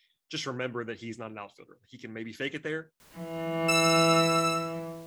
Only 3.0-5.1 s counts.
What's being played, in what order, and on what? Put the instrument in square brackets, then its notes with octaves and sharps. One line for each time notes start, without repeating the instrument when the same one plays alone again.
[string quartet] E3
[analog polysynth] E6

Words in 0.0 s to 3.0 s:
just remember that he's not an outfielder. He can maybe fake it there.